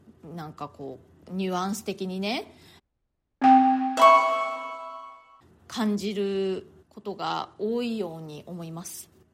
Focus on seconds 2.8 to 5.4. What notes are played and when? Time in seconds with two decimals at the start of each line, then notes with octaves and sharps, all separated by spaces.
3.42 C4 G5
3.97 E5 B5 C#6